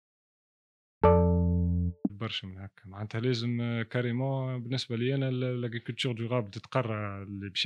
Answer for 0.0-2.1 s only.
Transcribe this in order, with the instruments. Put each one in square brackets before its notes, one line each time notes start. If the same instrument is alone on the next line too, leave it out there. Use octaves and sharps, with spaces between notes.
[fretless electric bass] F2 [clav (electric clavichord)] A4 D5